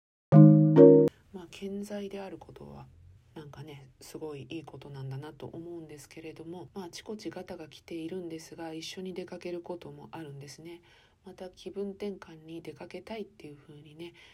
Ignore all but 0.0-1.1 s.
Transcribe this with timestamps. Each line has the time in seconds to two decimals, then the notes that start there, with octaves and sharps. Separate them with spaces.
0.32 D#3 G#3 D#4
0.76 C#4 F4 A#4 C#5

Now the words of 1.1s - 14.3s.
まあ健在であることはなんかねすごいいいことなんだなと思うんですけれどもまああちこちガタが来ているんですが一緒に出かけることもあるんですね。また気分転換に出かけたいっていう風にね